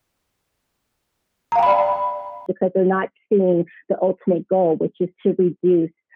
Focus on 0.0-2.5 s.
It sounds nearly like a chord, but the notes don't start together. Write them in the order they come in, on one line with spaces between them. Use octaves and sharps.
A#5 F5 G5 B5 D5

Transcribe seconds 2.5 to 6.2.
because they're not seeing the ultimate goal, which is to reduce